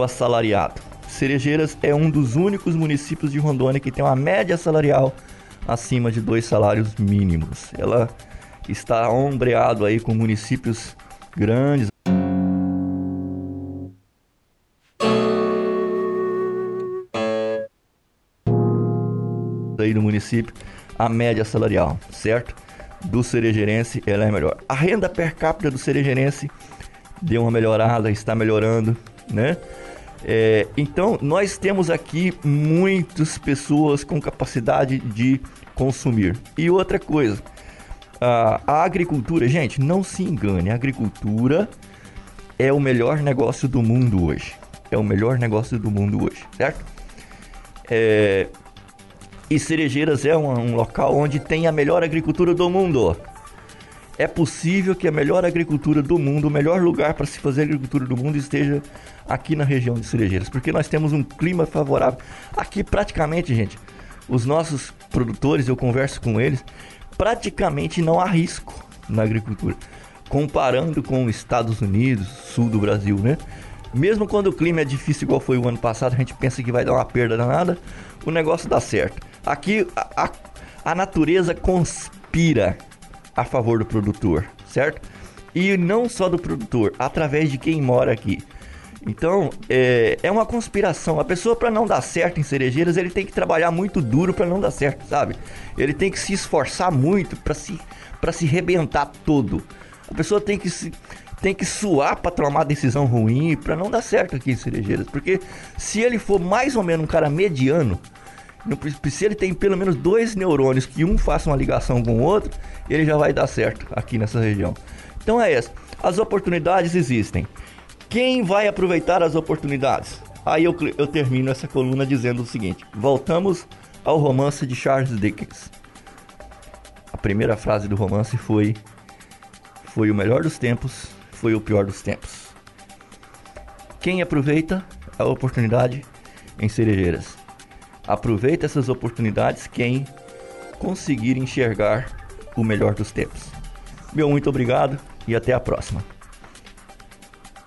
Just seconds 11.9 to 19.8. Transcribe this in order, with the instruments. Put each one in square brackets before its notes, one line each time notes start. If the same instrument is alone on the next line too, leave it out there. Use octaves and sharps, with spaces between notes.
[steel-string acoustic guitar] F#2 C#3 F#3 C4
[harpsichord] B1 A3 C#5 [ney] F#4
[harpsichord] A2 [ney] C#5
[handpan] A#2 D#3 F#3 B3 F4 G#4